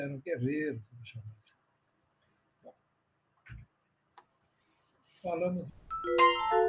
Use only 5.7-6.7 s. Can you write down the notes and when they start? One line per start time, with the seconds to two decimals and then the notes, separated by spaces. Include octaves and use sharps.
5.91 E6
6.04 F4 B4
6.18 A#5 C6
6.35 A5 E6
6.51 F#4 A4 F5